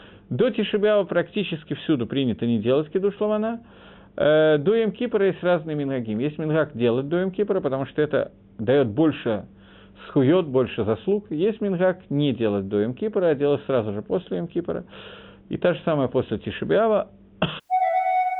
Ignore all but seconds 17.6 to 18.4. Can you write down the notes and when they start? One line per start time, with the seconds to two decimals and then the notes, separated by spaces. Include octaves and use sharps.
17.70 F#5
17.80 E5
17.91 F#5